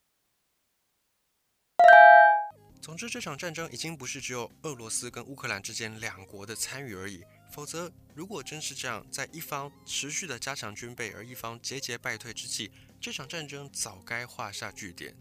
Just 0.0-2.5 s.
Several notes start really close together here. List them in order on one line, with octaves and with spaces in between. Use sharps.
F5 E5 G6 G#5